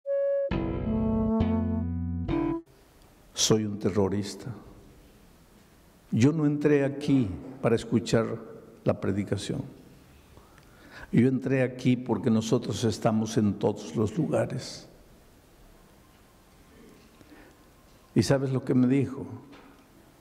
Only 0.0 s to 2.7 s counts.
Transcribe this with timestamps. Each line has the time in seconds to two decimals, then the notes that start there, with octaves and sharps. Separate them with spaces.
0.06 C#5
0.51 F#1 B1 E4
0.83 A3
1.40 F2 B3
2.28 F1 D3 D4 E4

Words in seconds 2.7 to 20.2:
soy un terrorista. Yo no entré aquí para escuchar la predicación. Yo entré aquí porque nosotros estamos en todos los lugares. ¿Y sabes lo que me dijo?